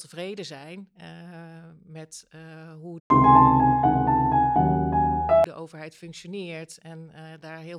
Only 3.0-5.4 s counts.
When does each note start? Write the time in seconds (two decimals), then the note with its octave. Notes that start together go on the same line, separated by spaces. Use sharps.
3.10 C#2 C3 D#3 C6
3.24 G#5
3.35 A5
3.60 G#5
3.83 C#2 C3 D#3 F#5
4.07 A5
4.32 G#5
4.56 D#2 C#3 F#3 F#5
4.92 G#5
5.29 E5